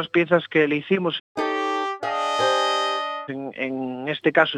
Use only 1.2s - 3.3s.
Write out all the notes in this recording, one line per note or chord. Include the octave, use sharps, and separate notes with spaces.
D#4 G4 A4 C#5
D4 G#4 D#5 F5 G5
G4 C5 G#5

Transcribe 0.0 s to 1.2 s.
las piezas que le hicimos,